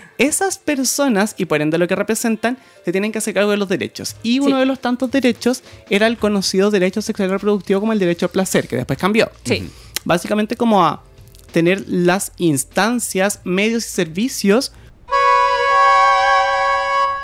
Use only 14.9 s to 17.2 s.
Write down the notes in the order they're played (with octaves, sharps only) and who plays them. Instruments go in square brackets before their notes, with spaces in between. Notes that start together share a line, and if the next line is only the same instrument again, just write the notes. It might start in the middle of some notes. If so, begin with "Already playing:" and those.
[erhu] B4 [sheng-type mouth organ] C#5 B5 C#6
[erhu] G5